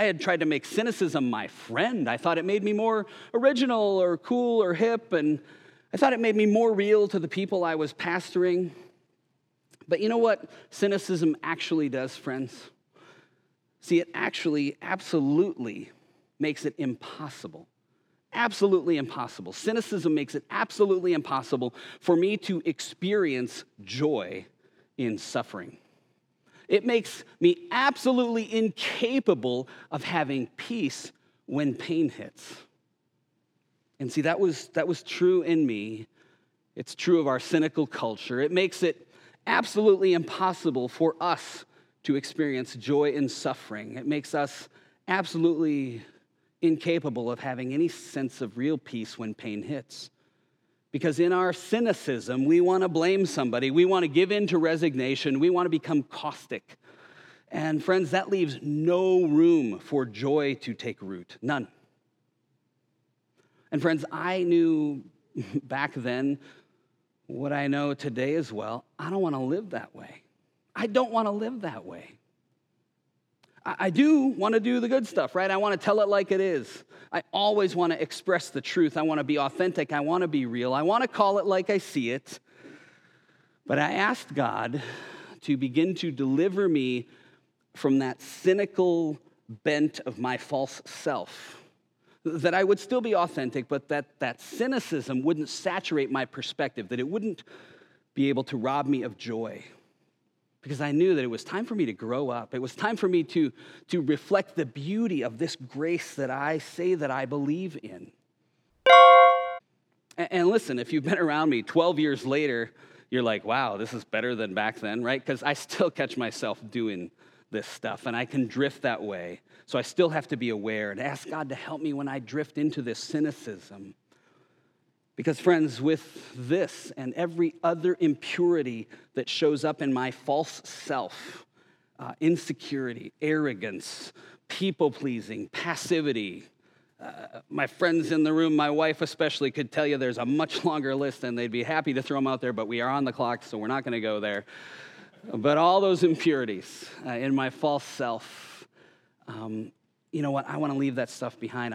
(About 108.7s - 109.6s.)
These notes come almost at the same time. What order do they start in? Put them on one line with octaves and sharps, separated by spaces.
C5 F5 C#6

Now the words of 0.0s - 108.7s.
had tried to make cynicism my friend. I thought it made me more original or cool or hip, and I thought it made me more real to the people I was pastoring. But you know what cynicism actually does, friends? See, it actually absolutely makes it impossible. Absolutely impossible. Cynicism makes it absolutely impossible for me to experience joy in suffering. It makes me absolutely incapable of having peace when pain hits. And see, that was, that was true in me. It's true of our cynical culture. It makes it absolutely impossible for us to experience joy in suffering. It makes us absolutely incapable of having any sense of real peace when pain hits. Because in our cynicism, we want to blame somebody, we want to give in to resignation, we want to become caustic. And friends, that leaves no room for joy to take root. None. And friends, I knew back then what I know today as well. I don't want to live that way. I don't want to live that way. I do want to do the good stuff, right? I want to tell it like it is. I always want to express the truth. I want to be authentic. I want to be real. I want to call it like I see it. But I asked God to begin to deliver me from that cynical bent of my false self. That I would still be authentic, but that that cynicism wouldn't saturate my perspective, that it wouldn't be able to rob me of joy because I knew that it was time for me to grow up. It was time for me to, to reflect the beauty of this grace that I say that I believe in.